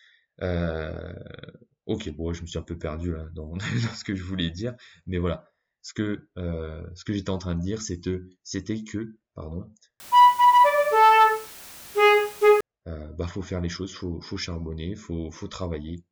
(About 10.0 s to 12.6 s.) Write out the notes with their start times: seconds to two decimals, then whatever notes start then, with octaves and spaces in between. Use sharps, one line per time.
10.12 B5
10.39 B5
10.52 B5
10.64 D5
10.77 D5
10.91 A4
11.95 G#4
12.41 G#4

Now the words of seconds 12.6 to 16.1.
euh, bah faut faire les choses, faut faut charbonner, faut faut travailler.